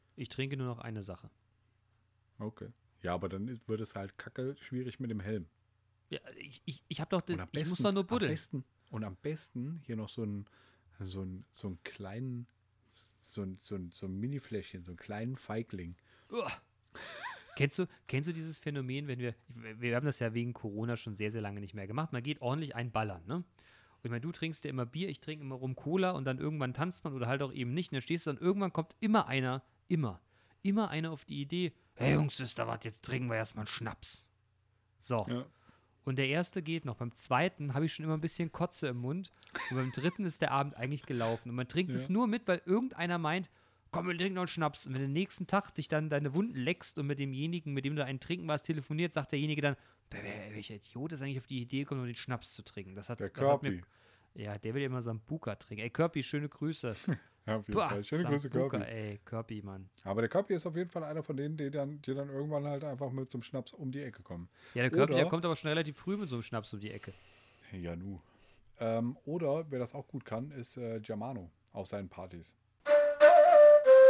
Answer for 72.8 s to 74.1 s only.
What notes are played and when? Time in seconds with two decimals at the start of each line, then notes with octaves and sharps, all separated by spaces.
72.87 D5
73.21 D5
73.29 F5
73.37 D5
73.45 F5
73.53 D5
73.85 C5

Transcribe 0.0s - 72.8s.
Ich trinke nur noch eine Sache. Okay. Ja, aber dann wird es halt kacke schwierig mit dem Helm. Ja, ich ich, ich habe doch, den, am ich muss besten- doch nur Am buddeln. besten, und am besten hier noch so ein, so ein, so einen kleinen, so ein, so ein, so ein Mini-Fläschchen, so einen kleinen Feigling. Uah. Kennst du, kennst du dieses Phänomen, wenn wir, wir haben das ja wegen Corona schon sehr, sehr lange nicht mehr gemacht, man geht ordentlich einballern, ne? Und ich meine, du trinkst ja immer Bier, ich trinke immer rum Cola und dann irgendwann tanzt man oder halt auch eben nicht. Und dann stehst du dann, irgendwann kommt immer einer, immer, immer einer auf die Idee, hey Jungs, ist da was, jetzt trinken wir erstmal einen Schnaps. So. Ja. Und der erste geht noch. Beim zweiten habe ich schon immer ein bisschen Kotze im Mund. Und beim dritten ist der Abend eigentlich gelaufen. Und man trinkt es nur mit, weil irgendeiner meint, komm, wir trinken noch einen Schnaps. Und wenn du den nächsten Tag dich dann deine Wunden leckst und mit demjenigen, mit dem du einen trinken warst, telefoniert, sagt derjenige dann, "Wer- wer- welcher Idiot ist eigentlich auf die Idee gekommen, um den Schnaps zu trinken? Das hat, Der das hat mir. Ja, der will ja immer Sambuka trinken. Ey, Kirby, schöne Grüße. Ja, auf jeden Boah, Fall. Schöne Grüße, Kirby. ey, Kirby, Mann. Aber der Kirby ist auf jeden Fall einer von denen, die dann, die dann irgendwann halt einfach mit zum Schnaps um die Ecke kommen. Ja, der Oder- der kommt aber schon relativ früh mit so einem Schnaps um die Ecke. Ja, nu. Ähm, oder, wer das auch gut kann, ist äh, Germano auf seinen Partys.